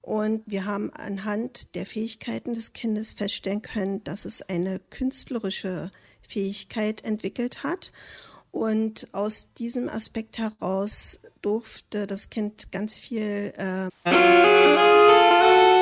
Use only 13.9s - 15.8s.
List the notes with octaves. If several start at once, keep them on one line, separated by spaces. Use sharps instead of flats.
F3
F#3 F4
G#4
D4
F4 G#4
A4
F4
F#4 A4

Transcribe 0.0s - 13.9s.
und wir haben anhand der Fähigkeiten des Kindes feststellen können, dass es eine künstlerische Fähigkeit entwickelt hat und aus diesem Aspekt heraus durfte das Kind ganz viel äh,